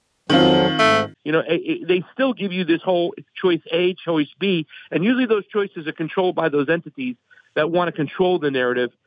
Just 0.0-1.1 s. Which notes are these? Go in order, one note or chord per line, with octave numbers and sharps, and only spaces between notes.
F2 D#3 F3 F#3 C4 F4
G#2 A3